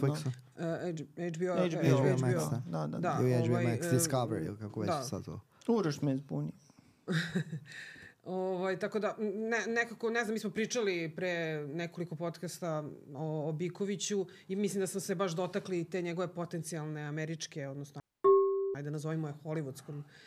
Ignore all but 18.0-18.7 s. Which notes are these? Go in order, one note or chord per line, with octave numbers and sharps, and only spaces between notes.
G4